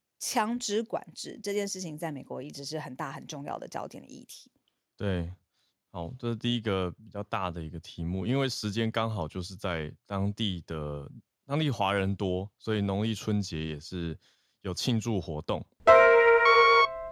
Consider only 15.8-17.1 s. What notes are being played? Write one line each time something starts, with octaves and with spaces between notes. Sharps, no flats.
A#4 C5 E5
C#6